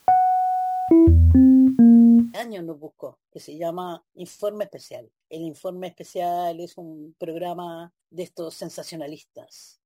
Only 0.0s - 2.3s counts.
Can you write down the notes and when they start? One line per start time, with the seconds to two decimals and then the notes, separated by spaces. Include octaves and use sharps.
0.08 F#5
0.91 E4
1.07 E2
1.35 C4
1.79 A#3